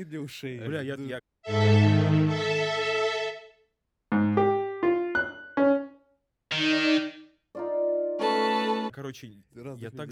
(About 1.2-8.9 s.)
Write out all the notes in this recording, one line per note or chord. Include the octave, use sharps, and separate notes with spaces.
G#2 A4 E5
D#3
A4 E5
G#2
G4
F4
F#6
C#4
D#3 D#4 D5
D#4 F4 D5
A3 C#4 A4 B4 A5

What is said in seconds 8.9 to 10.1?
короче, я так